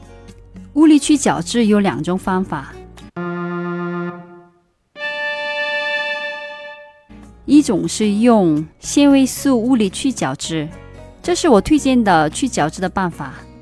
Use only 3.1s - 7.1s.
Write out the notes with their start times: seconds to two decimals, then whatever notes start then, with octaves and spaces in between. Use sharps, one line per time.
3.16 F3
4.97 D5 A5